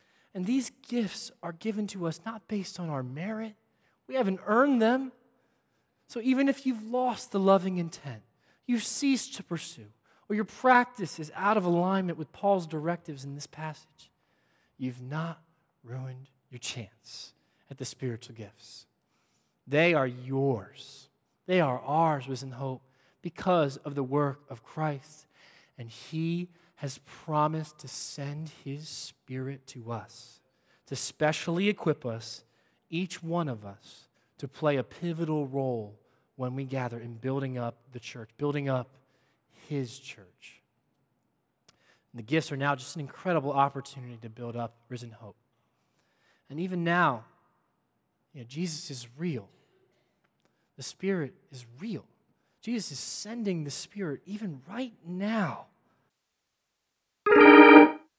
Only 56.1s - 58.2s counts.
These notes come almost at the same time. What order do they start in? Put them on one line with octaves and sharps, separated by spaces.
G#4 A#4 D4 G5 D#4